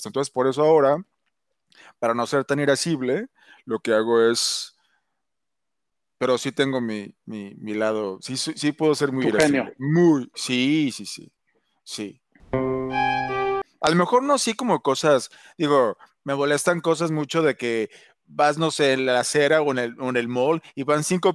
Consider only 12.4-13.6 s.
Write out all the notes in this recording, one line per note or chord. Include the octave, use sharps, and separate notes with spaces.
C3
G5 G#5
G4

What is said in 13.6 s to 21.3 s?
A lo mejor no así como cosas, digo, me molestan cosas mucho de que vas, no sé, en la acera o en el, en el mall y van cinco